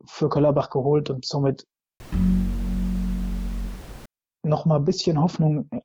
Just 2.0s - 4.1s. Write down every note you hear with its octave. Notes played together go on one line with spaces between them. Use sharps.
F#1 F#3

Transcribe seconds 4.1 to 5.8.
nochmal ein bisschen Hoffnung